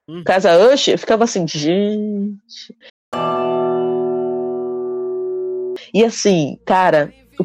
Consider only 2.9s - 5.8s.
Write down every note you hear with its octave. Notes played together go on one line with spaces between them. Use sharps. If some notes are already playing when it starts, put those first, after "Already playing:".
B2 E3 D5 A5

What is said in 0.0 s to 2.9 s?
hum. Casa Usher, eu ficava assim, gente.